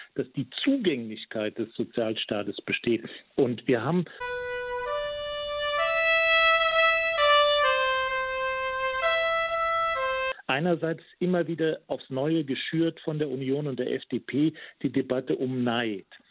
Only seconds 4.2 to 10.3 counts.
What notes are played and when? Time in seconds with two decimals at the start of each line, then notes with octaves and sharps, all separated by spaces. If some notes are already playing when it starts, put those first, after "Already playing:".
Already playing: B4
4.86 D5
5.78 E5
6.71 E5
7.18 D5
7.64 C5
8.10 C5
9.02 E5
9.49 E5
9.96 C5